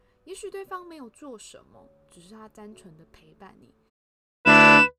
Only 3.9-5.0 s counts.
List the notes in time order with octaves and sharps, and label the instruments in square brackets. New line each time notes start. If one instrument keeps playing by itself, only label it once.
[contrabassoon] D2 [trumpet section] D4 E4 [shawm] B4 [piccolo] E7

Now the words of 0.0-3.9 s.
也许对方没有做什么，只是他单纯的陪伴你。